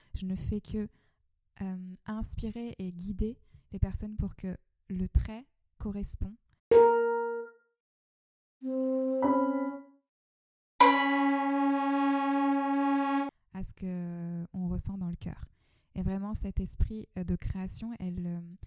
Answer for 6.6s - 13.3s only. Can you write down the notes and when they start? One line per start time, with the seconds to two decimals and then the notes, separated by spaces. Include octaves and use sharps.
6.71 A#4
8.62 C4
9.22 C#4 B5
10.80 C#4 B5